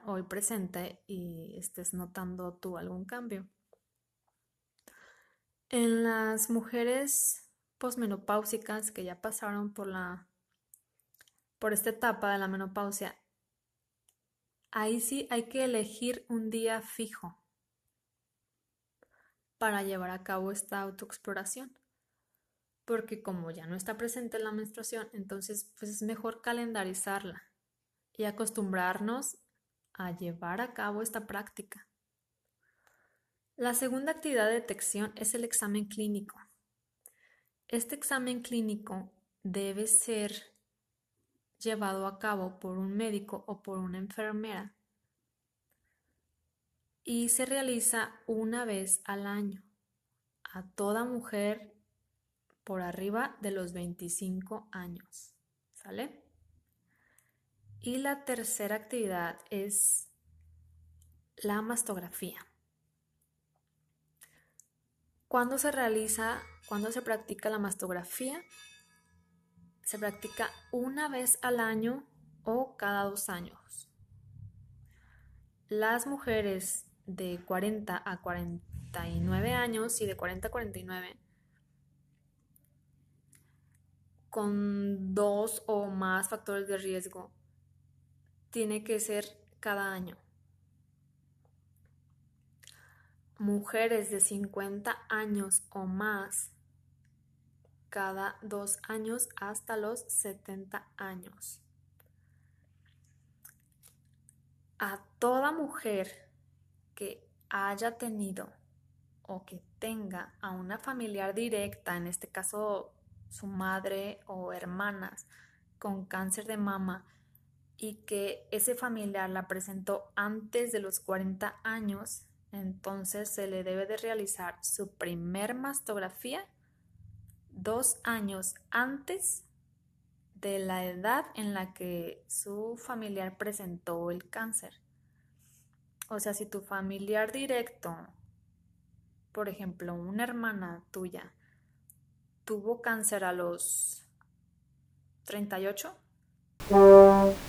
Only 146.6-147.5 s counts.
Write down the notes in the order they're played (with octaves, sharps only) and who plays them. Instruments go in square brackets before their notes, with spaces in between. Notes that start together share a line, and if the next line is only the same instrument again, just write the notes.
[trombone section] G3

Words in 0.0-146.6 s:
hoy presente y estés notando tú algún cambio. En las mujeres posmenopáusicas que ya pasaron por la por esta etapa de la menopausia, ahí sí hay que elegir un día fijo para llevar a cabo esta autoexploración. Porque como ya no está presente la menstruación, entonces pues es mejor calendarizarla y acostumbrarnos a llevar a cabo esta práctica. La segunda actividad de detección es el examen clínico. Este examen clínico debe ser llevado a cabo por un médico o por una enfermera y se realiza una vez al año a toda mujer por arriba de los 25 años. ¿Sale? Y la tercera actividad es la mastografía. ¿Cuándo se realiza, cuándo se practica la mastografía? Se practica una vez al año o cada dos años. Las mujeres de 40 a 49 años y de 40 a 49 con dos o más factores de riesgo tiene que ser cada año. Mujeres de 50 años o más cada dos años hasta los 70 años. A toda mujer que haya tenido o que tenga a una familiar directa, en este caso su madre o hermanas, con cáncer de mama, y que ese familiar la presentó antes de los 40 años, entonces se le debe de realizar su primer mastografía dos años antes de la edad en la que su familiar presentó el cáncer. O sea, si tu familiar directo, por ejemplo, una hermana tuya, tuvo cáncer a los 38,